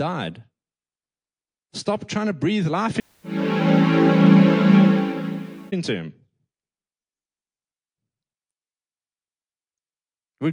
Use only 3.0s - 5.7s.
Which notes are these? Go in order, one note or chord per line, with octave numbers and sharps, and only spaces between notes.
E3 G3 A3 C4 C#4